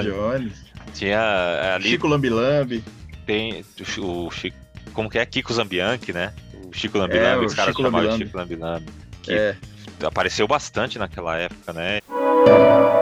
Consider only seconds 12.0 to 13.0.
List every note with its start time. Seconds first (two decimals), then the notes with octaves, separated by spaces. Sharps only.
12.11 C#4 D#4 B4
12.46 D5 E5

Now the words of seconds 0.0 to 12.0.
Jones. Tinha é, ali. Chico Lambilambi. Tem o Chico. Como que é? Kiko Zambianchi, né? O Chico Lambilambi, é, os caras chamavam de. Chico Lambilambi. Que É. apareceu bastante naquela época, né?